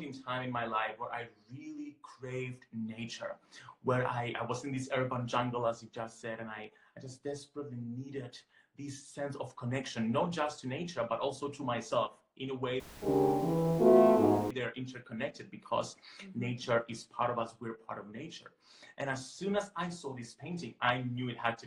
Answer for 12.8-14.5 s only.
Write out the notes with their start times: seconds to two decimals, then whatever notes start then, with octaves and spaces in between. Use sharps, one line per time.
13.03 D#2 C#3 G#3 D4 G4
13.42 E3
13.79 A3 B3 F4 F#4
14.18 G#2